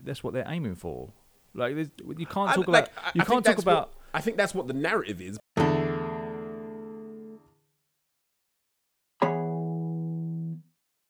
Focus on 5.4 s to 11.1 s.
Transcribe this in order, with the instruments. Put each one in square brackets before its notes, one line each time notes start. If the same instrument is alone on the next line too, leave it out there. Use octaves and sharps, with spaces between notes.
[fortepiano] E2 D3 [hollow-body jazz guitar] A3 A4
[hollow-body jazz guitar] E3 B3 G#4 C#5 B5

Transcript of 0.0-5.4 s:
That's what they're aiming for. Like you can't I- talk like, about. I- You I think can't talk that's about. What, I think that's what the narrative is.